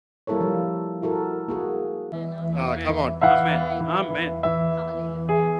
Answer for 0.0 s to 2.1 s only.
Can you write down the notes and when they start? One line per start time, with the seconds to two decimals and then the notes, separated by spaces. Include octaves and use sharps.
0.27 G3 A#3 E4 A4 A#4 C#5
0.41 F3 F4
1.02 E4 F#4 A4 A#4
1.48 A#3 F#4 G#4